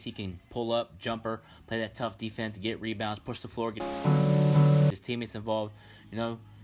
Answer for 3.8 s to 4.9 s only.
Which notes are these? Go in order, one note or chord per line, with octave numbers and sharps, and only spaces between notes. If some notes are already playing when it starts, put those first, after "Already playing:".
Already playing: G#3 C#4 F4
D3 F#3 B3
D3 F#3 B3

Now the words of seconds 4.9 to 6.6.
his teammates involved. You know,